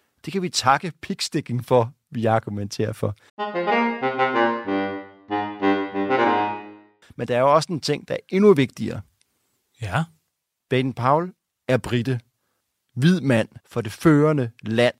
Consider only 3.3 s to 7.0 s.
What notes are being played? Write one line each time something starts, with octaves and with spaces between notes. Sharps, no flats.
G#3
F3
G#3
A#3
C3
C3
A#2
G2
G#2
G2
G2
C3
A#2
G#2